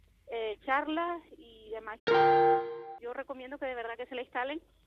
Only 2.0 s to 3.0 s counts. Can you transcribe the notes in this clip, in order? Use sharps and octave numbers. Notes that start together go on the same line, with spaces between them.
F4 A#4 G5